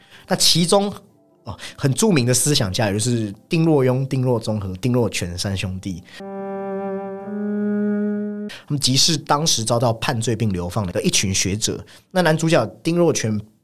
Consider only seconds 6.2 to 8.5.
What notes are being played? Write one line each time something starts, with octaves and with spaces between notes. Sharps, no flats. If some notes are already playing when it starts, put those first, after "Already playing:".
Already playing: G3
G#3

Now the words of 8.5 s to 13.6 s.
他们即是当时遭到判罪并流放的一群学者。那男主角丁若全。